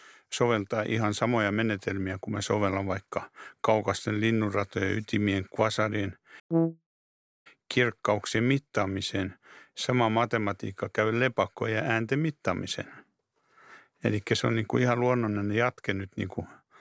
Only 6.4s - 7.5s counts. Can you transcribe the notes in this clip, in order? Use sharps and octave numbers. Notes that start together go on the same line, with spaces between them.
E3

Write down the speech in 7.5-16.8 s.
kirkkauksien mittaamiseen. Sama matematiikka käy lepakkojen ja äänten mittaamiseen. Eli se on niin kuin ihan luonnollinen jatke nyt niin kuin